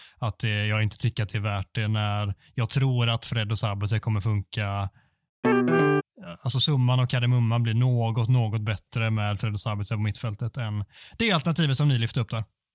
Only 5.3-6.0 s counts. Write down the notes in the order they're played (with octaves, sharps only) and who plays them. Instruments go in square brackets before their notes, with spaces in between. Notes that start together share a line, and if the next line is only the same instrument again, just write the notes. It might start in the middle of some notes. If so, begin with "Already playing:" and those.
[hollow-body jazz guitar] B2 [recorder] A4
[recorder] G4
[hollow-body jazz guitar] E3 [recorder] G4
[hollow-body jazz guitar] D3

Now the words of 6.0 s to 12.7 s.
Alltså summan av kardemumman blir något, något bättre med Fred och Sabitzer på mittfältet än det alternativet som ni lyfte upp där.